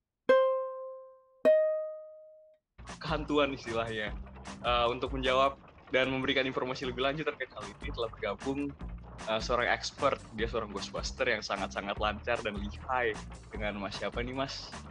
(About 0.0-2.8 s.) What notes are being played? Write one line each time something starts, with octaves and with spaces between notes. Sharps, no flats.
C5
D#5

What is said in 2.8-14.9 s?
Kehantuan istilahnya. Uh, untuk menjawab dan memberikan informasi lebih lanjut terkait hal ini telah bergabung uh, seorang expert dia seorang ghostbuster yang sangat-sangat lancar dan lihai dengan mas siapa nih mas?